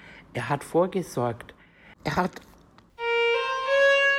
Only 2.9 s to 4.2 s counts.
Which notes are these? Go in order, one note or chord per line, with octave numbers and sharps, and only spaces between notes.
A#4
C5
C#5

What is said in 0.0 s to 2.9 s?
er hat vorgesorgt. Er hat